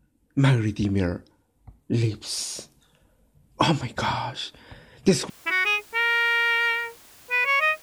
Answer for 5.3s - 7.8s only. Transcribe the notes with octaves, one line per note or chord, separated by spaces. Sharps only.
E4
F#4
G#4
A#4
B4
C#5
D#5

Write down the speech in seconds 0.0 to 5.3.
my Redeemer lives. Oh my gosh, These